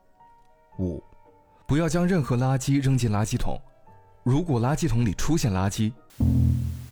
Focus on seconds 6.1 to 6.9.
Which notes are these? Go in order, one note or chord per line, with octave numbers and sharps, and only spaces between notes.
E2 B2 A3 C4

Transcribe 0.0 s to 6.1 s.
五，不要将任何垃圾扔进垃圾桶，如果垃圾桶里出现垃圾，